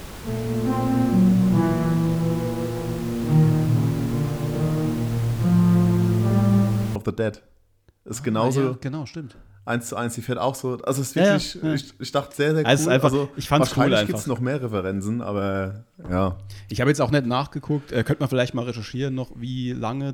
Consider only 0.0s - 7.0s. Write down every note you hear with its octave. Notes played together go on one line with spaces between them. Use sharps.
A#2 A3
C4
F#3
E3
A#2 E3
D#3
A#2 C#3
D3
D#3
A2 F3
G3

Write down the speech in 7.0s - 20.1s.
of the Dead. Ist genauso Ah, ja, genau, stimmt. Eins zu eins, die fährt auch so. Also es ist Ja, ja, wirklich, ja. Ich, ich dachte sehr, sehr cool. Also es ist einfach- also, ich fand's cool wahrscheinlich einfach. gibt es noch mehr Referenzen, aber ja. Ich habe jetzt auch nicht nachgeguckt, äh, könnte man vielleicht mal recherchieren noch, wie lange